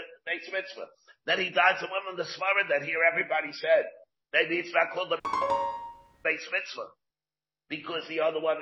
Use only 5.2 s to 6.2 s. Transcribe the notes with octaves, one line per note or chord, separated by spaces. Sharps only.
C#6
C6
C#5
A#5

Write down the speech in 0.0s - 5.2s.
make mitzvah. Then he died some women the Svarad that here everybody said. Maybe it's not called the